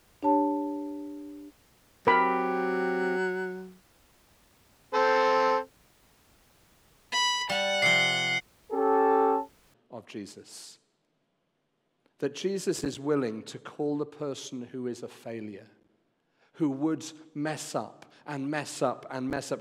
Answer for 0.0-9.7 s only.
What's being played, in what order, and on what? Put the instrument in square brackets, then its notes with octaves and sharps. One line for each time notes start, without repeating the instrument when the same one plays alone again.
[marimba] D4 G4 C#5 A5
[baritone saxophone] F#3 [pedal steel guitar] C4 G4 [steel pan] A#4 B5
[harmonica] C4 A4 C5
[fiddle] B5
[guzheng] G3 A5 [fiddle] F#5
[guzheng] C3 F3 [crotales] C7 G7
[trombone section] C#4 G4 A4